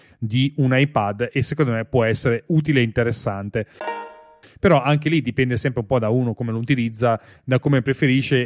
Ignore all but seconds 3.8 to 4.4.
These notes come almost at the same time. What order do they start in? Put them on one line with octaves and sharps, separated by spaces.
G#3 D#4 A#4